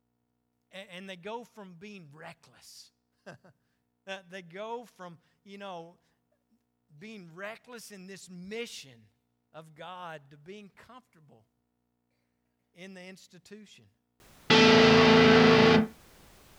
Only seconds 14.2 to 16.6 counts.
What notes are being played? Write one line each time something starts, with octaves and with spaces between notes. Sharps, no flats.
E2 A3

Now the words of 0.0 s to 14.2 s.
And, they go from being reckless. Uh, they go from, you know, being reckless in this mission of God to being comfortable in the institution.